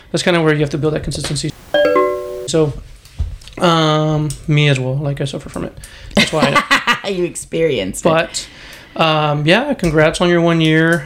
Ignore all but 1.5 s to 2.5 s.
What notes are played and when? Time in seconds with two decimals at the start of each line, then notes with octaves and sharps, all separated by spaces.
1.74 D5
1.85 B4
1.96 F#4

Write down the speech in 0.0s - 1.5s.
That's kind of where you have to build that consistency.